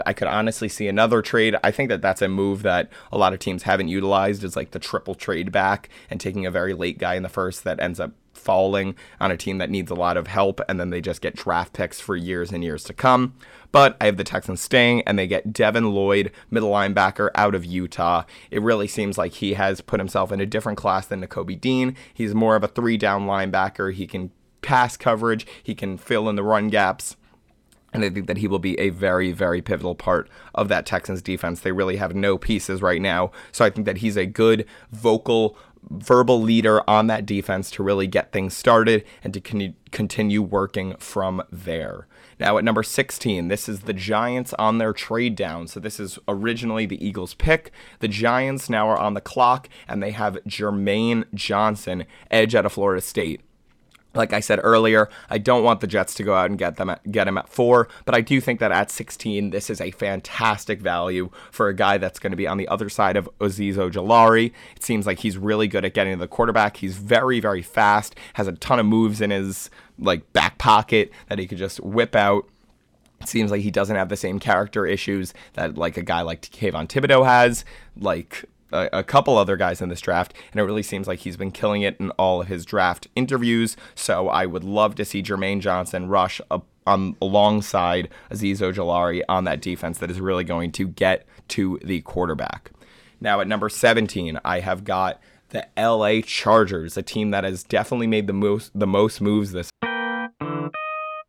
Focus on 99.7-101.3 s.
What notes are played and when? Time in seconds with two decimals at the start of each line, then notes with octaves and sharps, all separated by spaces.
99.83 A#3 A#4 B4 G5
100.41 D3 E3
100.74 D#5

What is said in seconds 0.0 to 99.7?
I could honestly see another trade. I think that that's a move that a lot of teams haven't utilized is like the triple trade back and taking a very late guy in the first that ends up falling on a team that needs a lot of help, and then they just get draft picks for years and years to come. But I have the Texans staying, and they get Devin Lloyd, middle linebacker out of Utah. It really seems like he has put himself in a different class than Nakobe Dean. He's more of a three down linebacker. He can pass coverage, he can fill in the run gaps. And I think that he will be a very, very pivotal part of that Texans defense. They really have no pieces right now. So I think that he's a good vocal verbal leader on that defense to really get things started and to con- continue working from there. Now, at number 16, this is the Giants on their trade down. So, this is originally the Eagles' pick. The Giants now are on the clock and they have Jermaine Johnson, edge out of Florida State. Like I said earlier, I don't want the Jets to go out and get them at, get him at four, but I do think that at 16, this is a fantastic value for a guy that's going to be on the other side of Azeez Ojulari. It seems like he's really good at getting to the quarterback. He's very, very fast, has a ton of moves in his like back pocket that he could just whip out. It seems like he doesn't have the same character issues that like a guy like Kayvon Thibodeaux has. Like a, a, couple other guys in this draft, and it really seems like he's been killing it in all of his draft interviews. So I would love to see Jermaine Johnson rush up um, on alongside Azeez Ojulari on that defense that is really going to get to the quarterback. Now at number 17, I have got the LA Chargers, a team that has definitely made the most the most moves this